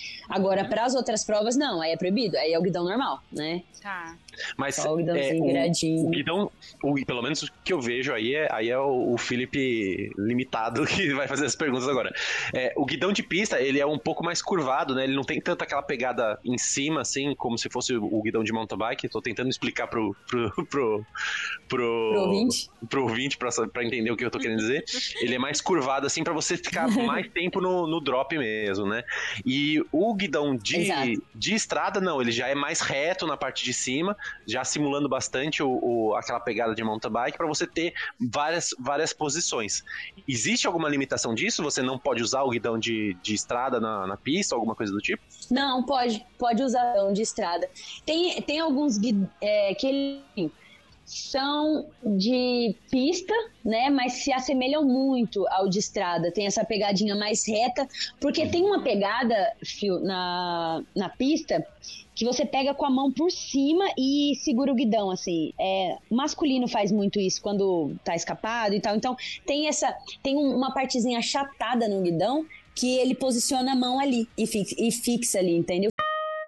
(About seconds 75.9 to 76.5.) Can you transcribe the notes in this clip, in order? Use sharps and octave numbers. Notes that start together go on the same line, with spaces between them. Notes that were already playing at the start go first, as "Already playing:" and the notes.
D#5